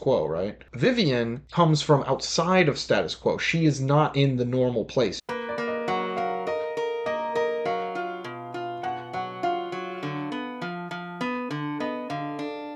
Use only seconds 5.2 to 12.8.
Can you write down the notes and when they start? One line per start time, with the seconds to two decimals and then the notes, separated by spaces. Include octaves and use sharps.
5.29 A#3 B4
5.49 D5
5.58 A#3
5.68 D#5
5.88 F#3 F#5
6.17 A#4 F5
6.47 A#4 D#5
6.77 A#4
7.06 A#3 D#5
7.35 A#4 D#5
7.65 F#3 F5
7.95 F4
8.24 B2
8.54 F4
8.83 B2 F#5
9.13 F#3 F#5
9.43 F4 F5
9.72 F#3
10.03 D3
10.32 B3
10.62 F3
10.91 F3
11.21 B3
11.51 D3
11.80 B3 D#5
12.10 D3 F5
12.39 D4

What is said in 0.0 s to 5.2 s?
quo, right? Vivian comes from outside of status quo. She is not in the normal place.